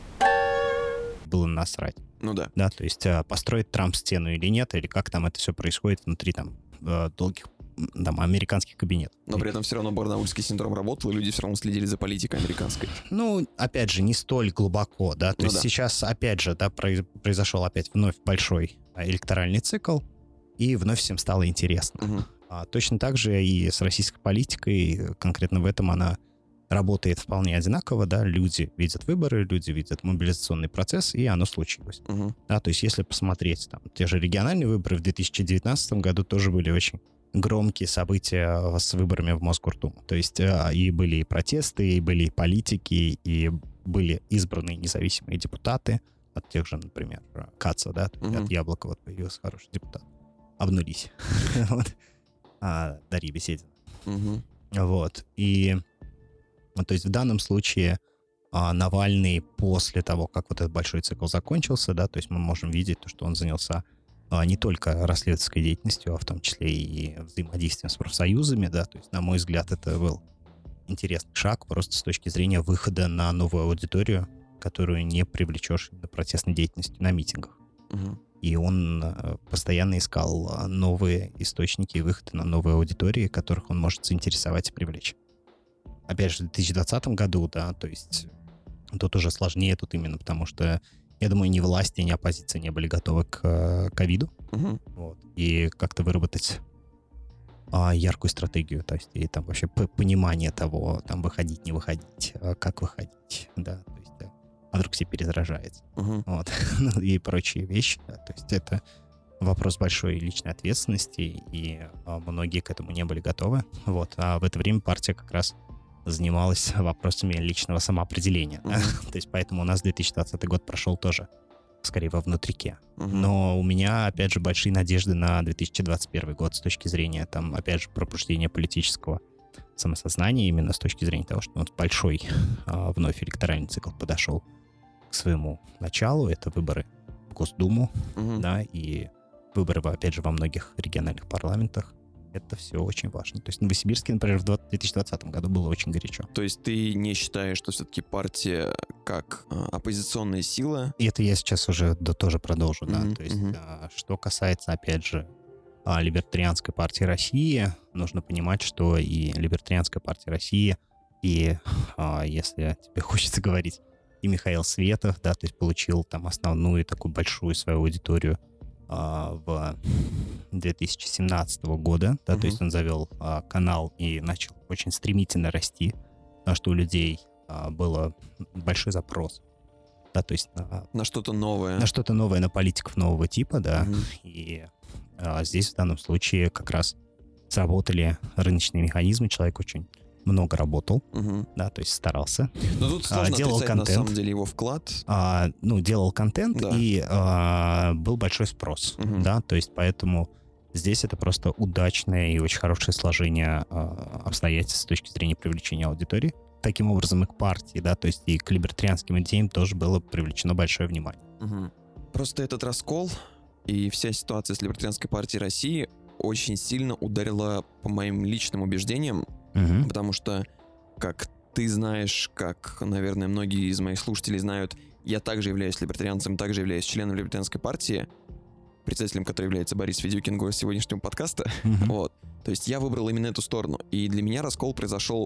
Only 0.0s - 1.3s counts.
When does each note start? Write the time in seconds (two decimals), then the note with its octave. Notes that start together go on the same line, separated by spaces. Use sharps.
0.21 A#4 C#5 G5 A5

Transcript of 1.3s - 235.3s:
было насрать. Ну да. Да, то есть построить Трамп стену или нет, или как там это все происходит внутри там долгих там, американских кабинетов. Но при этом все равно барнаульский синдром работал, и люди все равно следили за политикой американской. Ну, опять же, не столь глубоко, да. То ну есть да. сейчас, опять же, да, произошел опять вновь большой электоральный цикл, и вновь всем стало интересно. Угу. А, точно так же и с российской политикой, конкретно в этом она работает вполне одинаково, да, люди видят выборы, люди видят мобилизационный процесс, и оно случилось. Угу. Да, то есть если посмотреть, там, те же региональные выборы в 2019 году тоже были очень громкие события с выборами в Москву. То есть э, и были и протесты, и были и политики, и были избранные независимые депутаты от тех же, например, Каца, да, угу. от Яблока вот появился хороший депутат. Обнулись. а, Дарья Беседина. Вот. И то есть в данном случае а, Навальный после того, как вот этот большой цикл закончился, да, то есть мы можем видеть то, что он занялся а не только расследовательской деятельностью, а в том числе и взаимодействием с профсоюзами, да, то есть, на мой взгляд, это был интересный шаг просто с точки зрения выхода на новую аудиторию, которую не привлечешь на протестной деятельности на митингах. Угу. И он э, постоянно искал новые источники и выходы на новые аудитории, которых он может заинтересовать и привлечь. Опять же, в 2020 году, да, то есть тут уже сложнее, тут именно потому что я думаю, ни власти, ни оппозиция не были готовы к э, ковиду. Угу. Вот. И как-то выработать а, яркую стратегию, то есть и там вообще понимание того, там выходить, не выходить, а как выходить, да, то есть да, а вдруг все перезаражается, угу. вот, ну, и прочие вещи, да, то есть это вопрос большой личной ответственности, и а, многие к этому не были готовы, вот, а в это время партия как раз занималась вопросами личного самоопределения. Mm-hmm. То есть поэтому у нас 2020 год прошел тоже скорее во внутрике. Mm-hmm. Но у меня, опять же, большие надежды на 2021 год с точки зрения, там, опять же, пробуждения политического самосознания, именно с точки зрения того, что вот большой а, вновь электоральный цикл подошел к своему началу. Это выборы в Госдуму, mm-hmm. да, и выборы, опять же, во многих региональных парламентах это все очень важно. То есть в Новосибирске, например, в 2020 году было очень горячо. То есть ты не считаешь, что все-таки партия как а, оппозиционная сила? И это я сейчас уже да, тоже продолжу, да. Mm-hmm, То есть mm-hmm. что касается, опять же, а, Либертарианской партии России, нужно понимать, что и Либертарианская партия России, и если тебе хочется говорить, и Михаил Светов, да, то есть получил там основную такую большую свою аудиторию а, в 2017 года, да, угу. то есть он завел а, канал и начал очень стремительно расти, потому что у людей а, было большой запрос, да, то есть на, на что-то новое, на что-то новое, на политиков нового типа, да, угу. и а, здесь в данном случае как раз сработали рыночные механизмы, человек очень много работал, угу. да, то есть старался. Но тут сложно а, делал контент. на самом деле его вклад. А, ну, делал контент, да. и а, был большой спрос, угу. да, то есть поэтому здесь это просто удачное и очень хорошее сложение а, обстоятельств с точки зрения привлечения аудитории. Таким образом и к партии, да, то есть и к либертарианским идеям тоже было привлечено большое внимание. Угу. Просто этот раскол и вся ситуация с либертарианской партией России очень сильно ударила по моим личным убеждениям Угу. Потому что, как ты знаешь, как, наверное, многие из моих слушателей знают, я также являюсь либертарианцем, также являюсь членом либертарианской партии, председателем которой является Борис Федюкин, гость сегодняшнего подкаста. Mm-hmm. Вот. То есть я выбрал именно эту сторону. И для меня раскол произошел